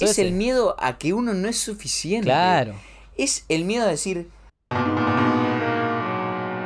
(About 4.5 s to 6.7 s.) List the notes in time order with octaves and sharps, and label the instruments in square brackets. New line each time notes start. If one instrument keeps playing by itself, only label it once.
[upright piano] B2
[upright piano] A#2 [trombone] B3
[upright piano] G#2
A#2
A#2
G#2 B2
[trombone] A#3
F#3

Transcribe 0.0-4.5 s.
es ese. el miedo a que uno no es suficiente. Claro. Es el miedo a decir,